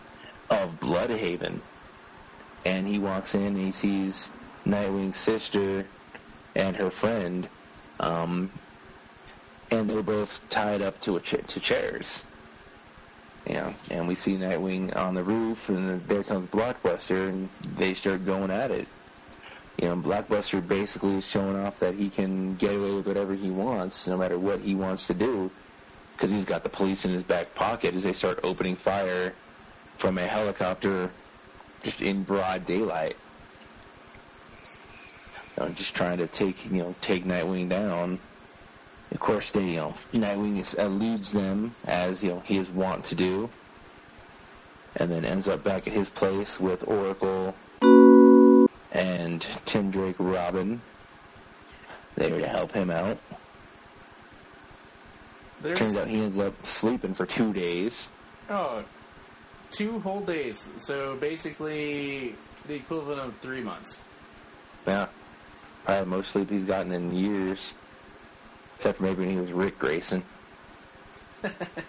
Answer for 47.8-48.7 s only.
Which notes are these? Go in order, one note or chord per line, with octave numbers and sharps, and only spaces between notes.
A#3 C#4 F#4 B4 B5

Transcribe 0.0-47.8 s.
of Blüdhaven, and he walks in and he sees Nightwing's sister and her friend, um, and they're both tied up to a cha- to chairs. Yeah, and we see Nightwing on the roof, and there comes Blockbuster, and they start going at it. You know, Blockbuster basically is showing off that he can get away with whatever he wants, no matter what he wants to do, because he's got the police in his back pocket as they start opening fire from a helicopter just in broad daylight. You know, just trying to take, you know, take Nightwing down. Of course, they, you know, Nightwing is, uh, eludes them as you know he is wont to do, and then ends up back at his place with Oracle